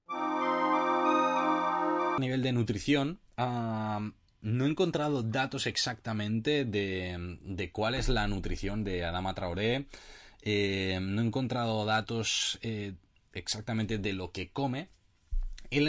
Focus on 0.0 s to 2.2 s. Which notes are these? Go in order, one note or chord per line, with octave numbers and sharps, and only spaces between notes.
F3 C4 D#4 D6
C6
D6
D#6
D6
D6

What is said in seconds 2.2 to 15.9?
nivel de nutrición, no he encontrado datos exactamente de, de cuál es la nutrición de Adama Traoré, eh, no he encontrado datos eh, exactamente de lo que come. Él